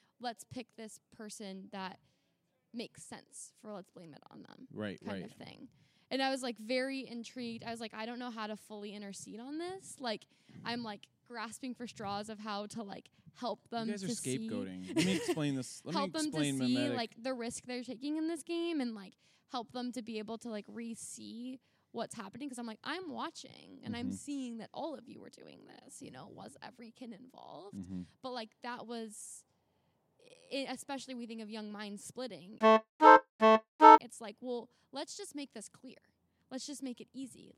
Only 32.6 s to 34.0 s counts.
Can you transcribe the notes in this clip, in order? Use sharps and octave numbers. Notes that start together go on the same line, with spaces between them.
A3
D#4 A4 C5
A3
D#4 A4